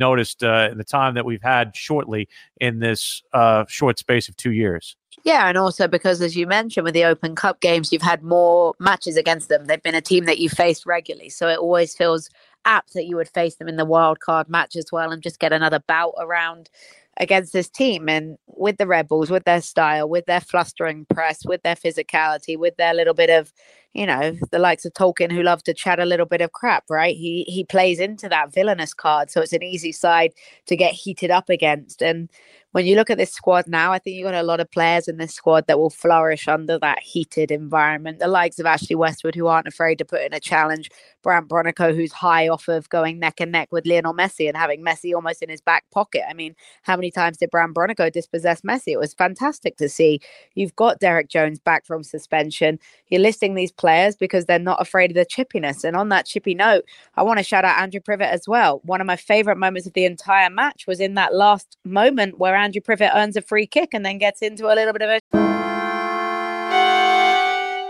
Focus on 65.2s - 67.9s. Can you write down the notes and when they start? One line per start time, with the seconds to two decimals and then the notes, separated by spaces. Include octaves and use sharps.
65.34 G#3 A3 E4 F4 D#5 G5
66.68 G4 F#5